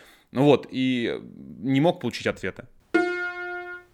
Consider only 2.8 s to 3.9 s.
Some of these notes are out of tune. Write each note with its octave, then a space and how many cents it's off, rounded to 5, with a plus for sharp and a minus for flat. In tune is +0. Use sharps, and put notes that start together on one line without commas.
F4 +25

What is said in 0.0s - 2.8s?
Ну вот, и не мог получить ответа.